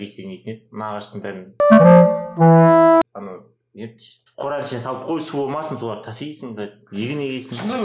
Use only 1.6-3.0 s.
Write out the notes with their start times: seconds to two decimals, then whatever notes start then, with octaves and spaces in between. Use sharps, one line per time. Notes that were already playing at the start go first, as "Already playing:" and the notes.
Already playing: D5
1.71 A3
1.80 E3
1.84 F3
2.39 E3 E4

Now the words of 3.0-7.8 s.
ана не еді қораның ішіне салып қой су болмасын соларды тасисың да егін егесің. Сондай